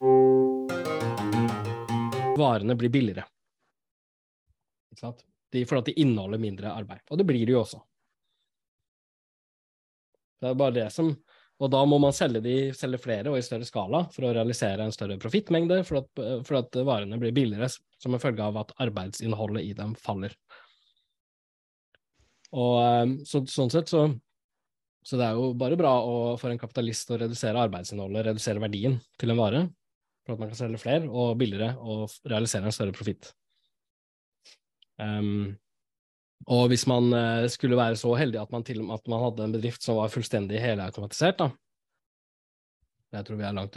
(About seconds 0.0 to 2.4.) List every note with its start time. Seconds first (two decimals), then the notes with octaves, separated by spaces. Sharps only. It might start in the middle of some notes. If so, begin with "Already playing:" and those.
Already playing: C3
0.69 F3
0.85 D#3
1.00 A#2
1.17 G#2
1.32 A#2
1.48 G#2
1.65 A#2
1.89 A#2
2.12 C3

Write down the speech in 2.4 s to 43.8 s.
varene blir billigere. Ikke sant? De, for at de inneholder mindre arbeid. Og det blir det jo også. Det er bare det som Og da må man selge, de, selge flere og i større skala for å realisere en større profittmengde, for, for, at varene blir billigere som en følge av at arbeidsinnholdet i dem faller. Og eh, så, Sånn sett så, så det er jo bare bra å, for en kapitalist å redusere arbeidsinnholdet, redusere verdien til en vare, for at man kan selge flere og billigere og realisere en større profitt. Um, og hvis man uh, skulle være så heldig at man, til, at man, hadde en bedrift som var fullstendig helautomatisert, da Jeg tror vi er langt